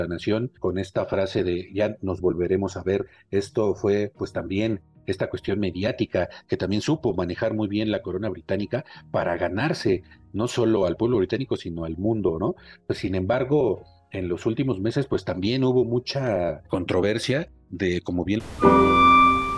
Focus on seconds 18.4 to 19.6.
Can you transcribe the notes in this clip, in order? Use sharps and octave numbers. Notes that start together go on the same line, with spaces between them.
F2 G3 B4 D6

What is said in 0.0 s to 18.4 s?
la nación con esta frase de ya nos volveremos a ver. Esto fue pues también esta cuestión mediática que también supo manejar muy bien la corona británica para ganarse no solo al pueblo británico sino al mundo, ¿no? Pues, sin embargo, en los últimos meses pues también hubo mucha controversia de, como bien